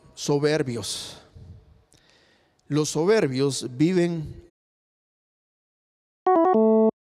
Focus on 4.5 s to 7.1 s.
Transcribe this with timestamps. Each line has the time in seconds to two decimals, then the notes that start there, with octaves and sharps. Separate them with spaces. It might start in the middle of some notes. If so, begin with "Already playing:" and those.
6.27 F#4
6.36 E4
6.45 F#4
6.54 A3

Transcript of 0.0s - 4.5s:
soberbios. Los soberbios viven